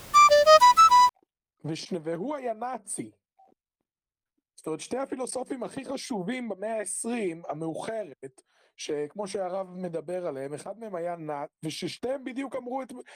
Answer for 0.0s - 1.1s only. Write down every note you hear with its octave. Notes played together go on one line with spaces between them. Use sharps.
D6
D5
D#5
B5
E6
B5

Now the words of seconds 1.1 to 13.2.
וש... והוא היה נאצי. זאת אומרת, שתי הפילוסופים הכי חשובים במאה ה-20 המאוחרת, שכמו שהרב מדבר עליהם, אחד מהם היה נאצ, וששתיהם בדיוק אמרו את,